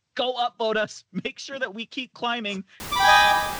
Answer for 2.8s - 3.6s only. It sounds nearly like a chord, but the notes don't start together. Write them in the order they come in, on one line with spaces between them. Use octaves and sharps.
D6 B5 G5 G#5 D#5